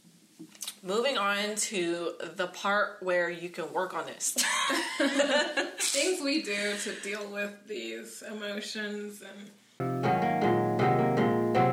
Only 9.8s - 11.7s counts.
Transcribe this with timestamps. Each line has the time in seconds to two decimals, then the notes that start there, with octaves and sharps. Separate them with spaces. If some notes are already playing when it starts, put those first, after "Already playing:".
Already playing: C3 F3 D#4
10.03 G#2 D#3 F#3 C#4
10.22 A#3
10.41 A#2 F#3 G#3
10.79 C3 D#3 F#3 G#3
10.99 A#3
11.17 A#2 F3 G#3
11.55 C3 F#3 C4